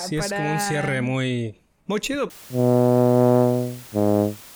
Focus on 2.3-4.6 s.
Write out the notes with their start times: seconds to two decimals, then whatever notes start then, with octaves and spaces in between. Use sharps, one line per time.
2.53 B2
3.95 G#2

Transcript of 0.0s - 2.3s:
sí es como un cierre muy, muy chido,